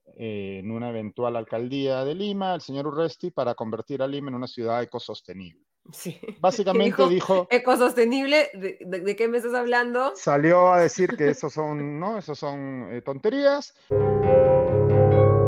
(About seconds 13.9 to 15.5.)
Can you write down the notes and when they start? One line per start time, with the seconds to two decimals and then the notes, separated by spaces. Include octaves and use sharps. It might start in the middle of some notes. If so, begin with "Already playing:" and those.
Already playing: C#2 G#2
14.00 G3
14.23 F2
14.45 C#3
14.67 G#2
14.89 G#1
15.11 G#2 C#5